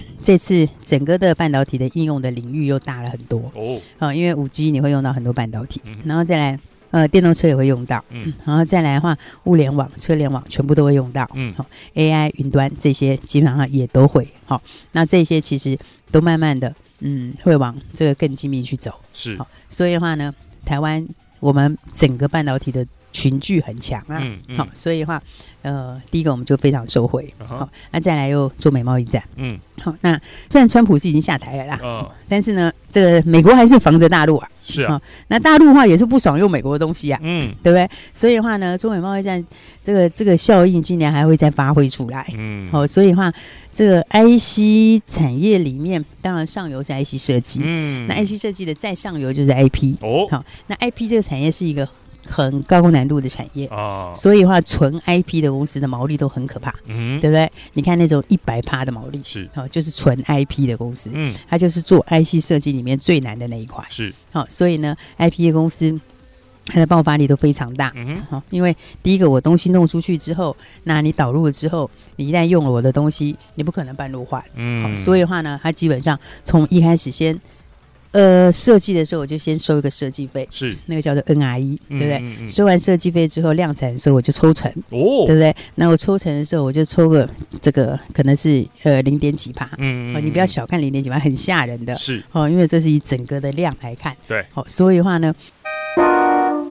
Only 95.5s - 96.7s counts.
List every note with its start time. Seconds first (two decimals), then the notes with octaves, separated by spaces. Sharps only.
95.65 D#5 G5 D#6
95.97 B3 D4 F4 F#4 A#4 D#5 A5